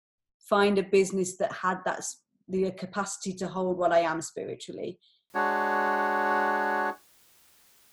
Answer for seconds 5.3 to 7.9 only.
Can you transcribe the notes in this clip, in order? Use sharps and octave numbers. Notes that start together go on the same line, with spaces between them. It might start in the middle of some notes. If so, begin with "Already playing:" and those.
G#3 D4 F#4 C#5